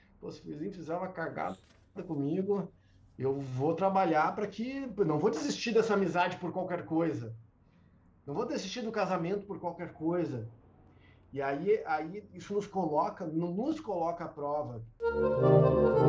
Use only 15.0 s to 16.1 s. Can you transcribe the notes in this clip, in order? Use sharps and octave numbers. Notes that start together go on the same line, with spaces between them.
D2 A#4
C5
C3 D#3
D5
D2 C5
A#4
C3 D#3 A4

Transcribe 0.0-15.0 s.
se o fizer uma cagada comigo, eu vou trabalhar para que. Não vou desistir dessa amizade por qualquer coisa. Não vou desistir do casamento por qualquer coisa. E aí, aí isso nos coloca, nos coloca à prova